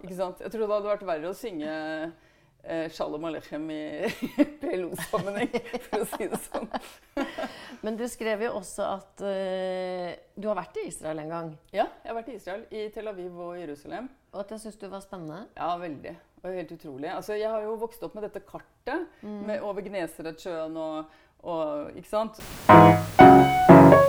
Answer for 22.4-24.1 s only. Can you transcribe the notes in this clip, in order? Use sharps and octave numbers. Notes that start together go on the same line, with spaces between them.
G#2 E3
C#2 C#3 F#3 F#5
F#2 C#3 E3 E5
C#5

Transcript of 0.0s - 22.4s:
Jeg tror det hadde vært verre å synge Shalom Alechem i PLO-sammenheng, for å si det sånn. Men du skrev jo også at uh, du har vært i Israel en gang, Ja, jeg har vært i Israel, i Tel Aviv og Jerusalem. og at jeg syns du var spennende. Ja, veldig. Var helt utrolig. Altså, jeg har jo vokst opp med dette kartet med, over Gneseretsjøen og, og ikke sant?